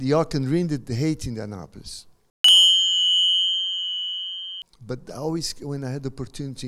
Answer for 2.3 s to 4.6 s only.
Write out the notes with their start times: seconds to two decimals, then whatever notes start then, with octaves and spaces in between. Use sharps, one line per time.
2.44 F#7 G7